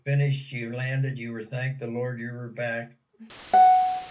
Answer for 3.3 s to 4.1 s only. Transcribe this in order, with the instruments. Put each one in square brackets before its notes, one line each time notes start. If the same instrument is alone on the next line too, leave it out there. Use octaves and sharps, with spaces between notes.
[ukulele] F#5